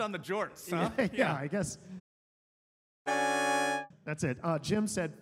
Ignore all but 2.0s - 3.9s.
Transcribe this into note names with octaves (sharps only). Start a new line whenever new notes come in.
D3 C#4 F#4 D5 G#5